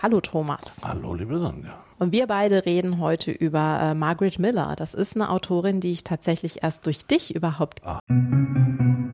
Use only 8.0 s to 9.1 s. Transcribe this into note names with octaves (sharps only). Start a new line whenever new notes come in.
B2 B3
C#3 C#4
C3 C4
B2 B3